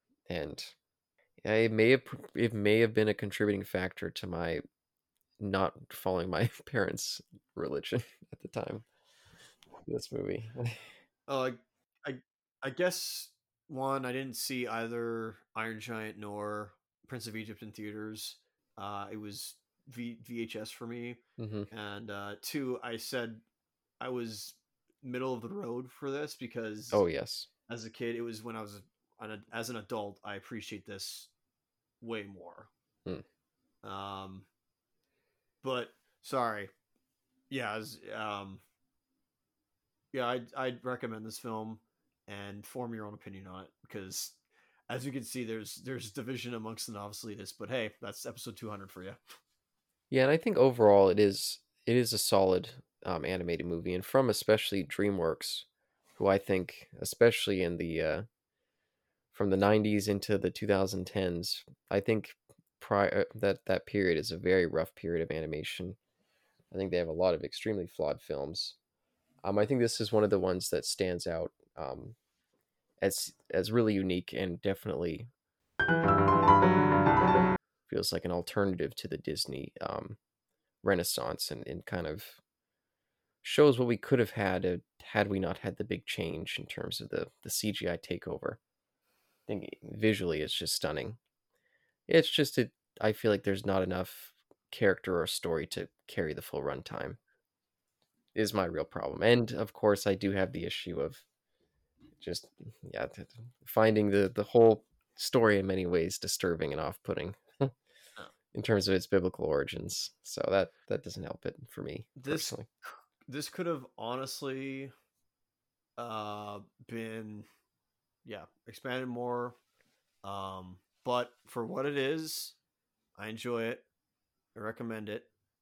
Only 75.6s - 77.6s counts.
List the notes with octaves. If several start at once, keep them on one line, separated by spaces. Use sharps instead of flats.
G6
E3 F#6
G2 E6
G2
E3 C6
A5
G2 B5
F#3
D3
G2
C2 A5
F#3 B5
A5
F#3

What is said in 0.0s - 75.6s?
And it may have it may have been a contributing factor to my not following my parents' religion at the time. This movie. Uh, I I guess one I didn't see either Iron Giant nor Prince of Egypt in theaters. Uh, it was v- VHS for me, hmm and uh, two I said I was middle of the road for this because Oh yes. as a kid it was when I was an, as an adult I appreciate this way more. Hmm. Um, but sorry, yeah, as, um, yeah, I'd I'd recommend this film and form your own opinion on it because as you can see, there's there's division amongst the novice elitists. But hey, that's episode 200 for you. Yeah, and I think overall it is it is a solid um, animated movie, and from especially DreamWorks, who I think, especially in the uh, from the '90s into the 2010s, I think prior that that period is a very rough period of animation. I think they have a lot of extremely flawed films. Um, I think this is one of the ones that stands out um, as as really unique and definitely